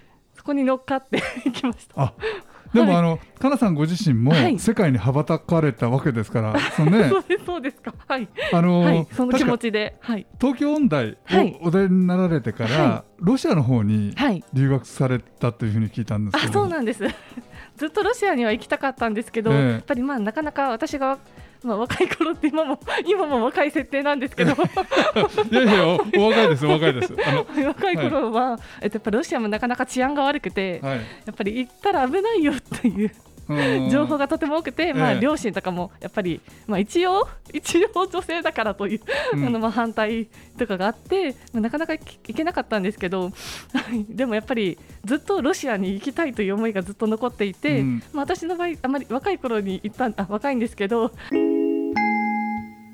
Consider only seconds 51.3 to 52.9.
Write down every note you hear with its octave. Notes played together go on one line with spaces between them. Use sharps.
C#4 E4 G#4
A3 G#5 C7